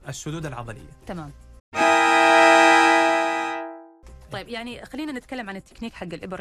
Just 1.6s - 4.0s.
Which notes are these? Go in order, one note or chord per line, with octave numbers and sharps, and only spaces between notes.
E4 A#4 E5 G5 G#5 D#6